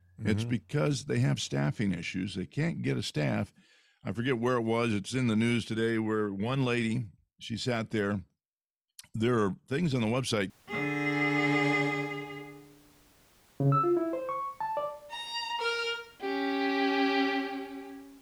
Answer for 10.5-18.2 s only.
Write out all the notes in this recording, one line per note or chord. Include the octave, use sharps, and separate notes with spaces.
D3 G#4
C#3
E6
F4
E4
C5
C#6
A5
D5
A#5
A#4 F6
C#4 G4